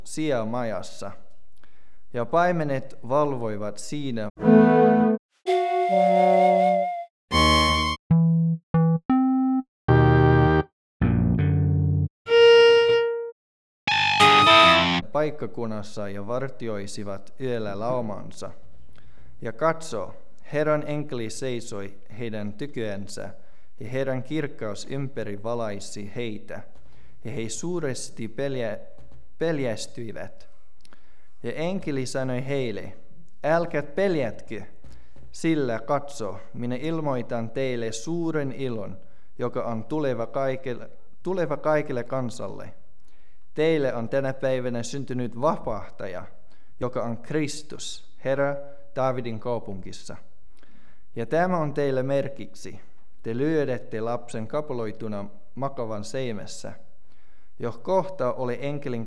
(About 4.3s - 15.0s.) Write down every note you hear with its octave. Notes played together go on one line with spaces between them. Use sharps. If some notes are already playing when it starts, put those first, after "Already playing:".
E3 A3 B3
F#4 F5
F#3 D5
D#2 C6 C#6
E3
E3
C4
D#2 B2 G4
A#1 F#2 A#2
F#2 D3
A#4
G#5 A5
G2 D3 G#4 D#6
E4 A4 G5
F2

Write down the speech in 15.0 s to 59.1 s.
paikkakunnassa ja vartioisivat yöllä laumansa. Ja katso, Herran enkeli seisoi heidän tykönsä, ja Herran kirkkaus ympäri valaisi heitä, ja he suuresti peljä, peljästyivät. Ja enkeli sanoi heille, älkää peljätkö, sillä katso, minä ilmoitan teille suuren ilon, joka on tuleva kaikille, tuleva kaikille kansalle. Teille on tänä päivänä syntynyt vapahtaja, joka on Kristus, Herra Davidin kaupungissa. Ja tämä on teille merkiksi. Te lyödette lapsen kapaloituna makavan seimessä– jo kohta oli enkelin